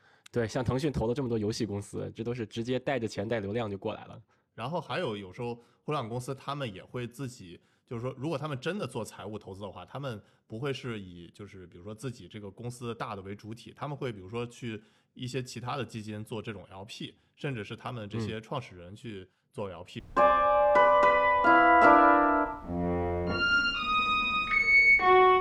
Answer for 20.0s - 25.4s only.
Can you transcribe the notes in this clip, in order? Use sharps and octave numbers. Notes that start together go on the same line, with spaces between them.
C5 D5 G#5
B4
B4
E4 F5
D4 E4 A#4 E5
F2
F6
D#6
C#7
F#4